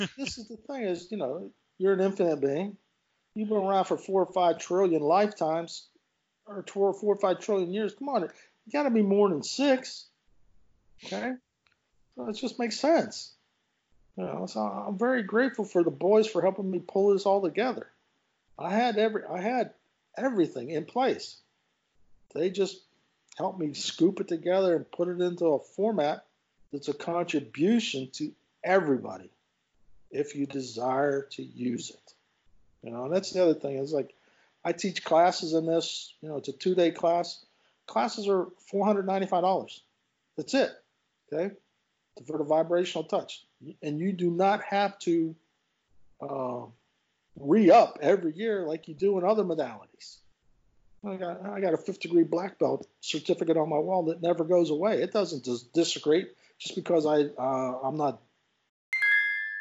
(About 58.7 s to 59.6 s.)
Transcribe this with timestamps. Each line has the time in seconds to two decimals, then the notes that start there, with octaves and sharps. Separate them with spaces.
58.93 C7
59.02 G#6
59.12 A6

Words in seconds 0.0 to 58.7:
Well, this is the thing: is you know, you're an infinite being. You've been around for four or five trillion lifetimes, or four, four or five trillion years. Come on, you got to be more than six. Okay, so it just makes sense. You know, so I'm very grateful for the boys for helping me pull this all together. I had every I had everything in place. They just helped me scoop it together and put it into a format that's a contribution to everybody if you desire to use it. You know, and that's the other thing is like I teach classes in this, you know, it's a two day class. Classes are four hundred ninety five dollars. That's it. Okay, for the vibrational touch, and you do not have to uh, re up every year like you do in other modalities. I got I got a fifth degree black belt certificate on my wall that never goes away. It doesn't just disagree just because I uh, I'm not